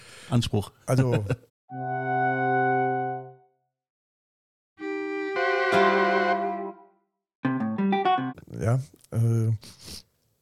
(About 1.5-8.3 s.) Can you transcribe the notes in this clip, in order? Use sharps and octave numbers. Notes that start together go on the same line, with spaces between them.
C3 F#5
D#4 G4
F#4 C5 F5
G3 E4 F4 F5
C3
A2
G3
G4
F#4
C3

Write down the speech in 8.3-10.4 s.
ja. Äh,